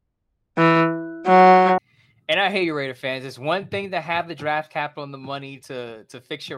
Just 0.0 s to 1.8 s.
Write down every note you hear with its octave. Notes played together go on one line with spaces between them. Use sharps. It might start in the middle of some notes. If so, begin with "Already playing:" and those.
E3
F#3